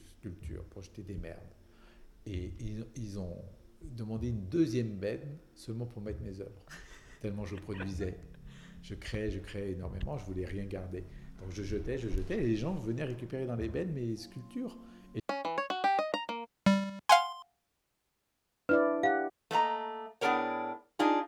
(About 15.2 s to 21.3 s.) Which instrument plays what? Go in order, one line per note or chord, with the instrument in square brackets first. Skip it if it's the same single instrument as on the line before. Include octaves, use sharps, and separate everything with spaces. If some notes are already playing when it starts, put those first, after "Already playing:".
[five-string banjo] C#4
E3
C#5
F#4
G4
D#5
A#5
A#3
[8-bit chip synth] G3
[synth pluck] F5 F#5 G#5 [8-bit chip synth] C6
[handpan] D4 E4 D5 [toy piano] B4
[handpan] G4 F#5 [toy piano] F5
[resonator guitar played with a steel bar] A3 A#3 D#5 A#5
A2 B3 D4 G#4 A#4 C#5
D4 D#4 F4 G#4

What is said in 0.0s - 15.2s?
sculpture pour jeter des merdes. Et ils, ils ont demandé une deuxième benne seulement pour mettre mes œuvres. Tellement je produisais. Je créais, je créais énormément, je voulais rien garder. Donc je jetais, je jetais, et les gens venaient récupérer dans les bennes mes sculptures. Et